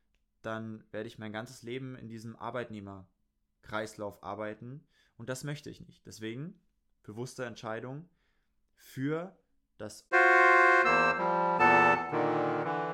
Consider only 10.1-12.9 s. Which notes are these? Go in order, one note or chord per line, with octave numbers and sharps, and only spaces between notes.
F4 F#4 C5
E2 A#3 C5 E6
F3 G3
E2 A#2 B3 A4 A5
A#2 D3 D#3
D3 E3